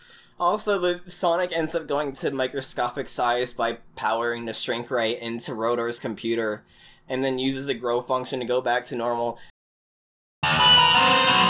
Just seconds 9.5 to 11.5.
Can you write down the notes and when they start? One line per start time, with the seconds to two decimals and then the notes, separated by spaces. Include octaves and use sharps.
10.43 D#2
10.60 B4
10.78 A#4
10.95 B3 C4
11.13 C4 C5
11.27 F#3 B3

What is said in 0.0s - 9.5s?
Also, the Sonic ends up going to microscopic size by powering the shrink ray into Rotor's computer, and then uses the grow function to go back to normal.